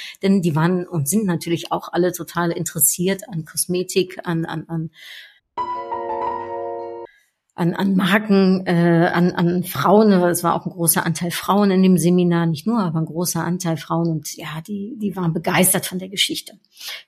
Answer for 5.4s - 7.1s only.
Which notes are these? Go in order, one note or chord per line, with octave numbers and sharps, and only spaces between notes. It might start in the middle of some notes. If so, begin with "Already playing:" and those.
F4 B5
A#4 C#5 F5
F4 A#5
A#4 C#5 F5 A5
B5
F4 A#5
A#4 C#5 F5
F4
A#4 C#5 F5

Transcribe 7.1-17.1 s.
an, an Marken, äh, an, an Frauen. Es war auch ein großer Anteil Frauen in dem Seminar, nicht nur, aber ein großer Anteil Frauen. Und ja, die, die waren begeistert von der Geschichte.